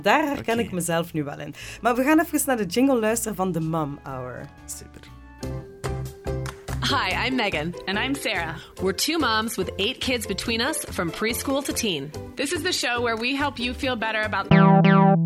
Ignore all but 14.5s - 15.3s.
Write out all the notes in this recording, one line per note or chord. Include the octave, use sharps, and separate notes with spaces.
E3 G3
G3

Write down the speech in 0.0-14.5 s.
daar herken okay. ik mezelf nu wel in. Maar we gaan even naar de jingle luisteren van The Mum Hour. Super. Hi, I'm Megan. And I'm Sarah. We're two moms with eight kids between us from preschool to teen. This is the show where we help you feel better about